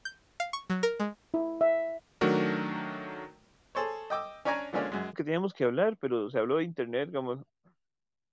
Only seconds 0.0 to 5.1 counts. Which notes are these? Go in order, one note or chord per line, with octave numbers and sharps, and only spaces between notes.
G6
F5
C#6
F#3
A#4
G#3
E4
E5
D#3 F#3 A3 D4 F#4 A#4
G#4 A4 C5 C#5
D#5 G5 D6 E6
C#4 D4 C#5 D5 G#5 A#5
D3 F3 G#3 A#3 C#4 D4
F#2 G#3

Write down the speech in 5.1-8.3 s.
que teníamos que hablar, pero se habló de Internet como